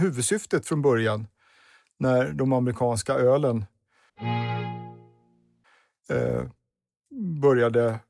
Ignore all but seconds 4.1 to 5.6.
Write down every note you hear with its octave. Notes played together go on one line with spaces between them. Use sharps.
A#2 F3 A#3 G#4